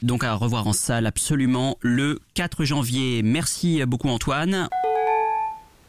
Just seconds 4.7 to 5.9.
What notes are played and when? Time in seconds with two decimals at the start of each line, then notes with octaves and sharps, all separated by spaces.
4.72 F#5
4.84 A4
4.95 G#5
5.07 A5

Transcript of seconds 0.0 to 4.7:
donc à revoir en salle absolument le 4 janvier. Merci beaucoup Antoine.